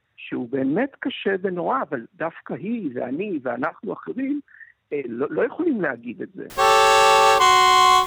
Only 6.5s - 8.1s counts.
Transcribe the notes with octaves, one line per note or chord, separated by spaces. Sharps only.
G4 A4 C#5
F#4 C6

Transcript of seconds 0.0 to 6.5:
שהוא באמת קשה ונורא, אבל דווקא היא ואני ואנחנו אחרים אה, לא, לא יכולים להגיד את זה.